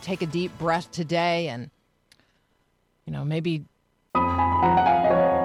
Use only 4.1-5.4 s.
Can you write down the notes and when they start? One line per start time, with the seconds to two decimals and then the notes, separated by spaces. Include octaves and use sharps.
4.15 F2 B5 D#6
4.38 G#5 B5
4.52 B5
4.62 F3 F#5 A#5
4.77 F#5
4.86 F5 G#5
5.04 D#5
5.10 F3 C#5